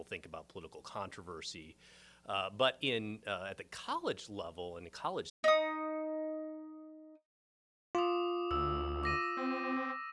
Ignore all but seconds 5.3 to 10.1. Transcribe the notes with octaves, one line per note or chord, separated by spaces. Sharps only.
D#4 D#6
F4 D6 D#6
D2 E6
D6 A#6 D#7
C4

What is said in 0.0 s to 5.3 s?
think about political controversy. Uh, but in uh, at the college level and college